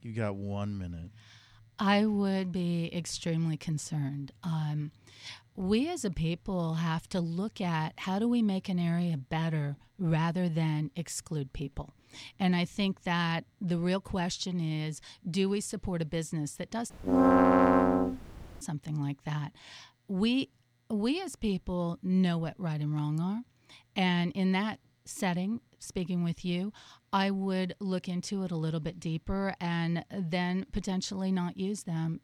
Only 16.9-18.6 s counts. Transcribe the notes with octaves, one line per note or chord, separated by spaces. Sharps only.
F#2 C4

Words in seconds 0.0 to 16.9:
You got one minute. I would be extremely concerned. Um, we as a people have to look at how do we make an area better rather than exclude people. And I think that the real question is do we support a business that does